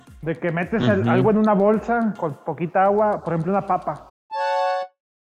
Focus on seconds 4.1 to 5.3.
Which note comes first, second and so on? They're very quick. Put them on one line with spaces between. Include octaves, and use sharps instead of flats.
A5 C#5 F#5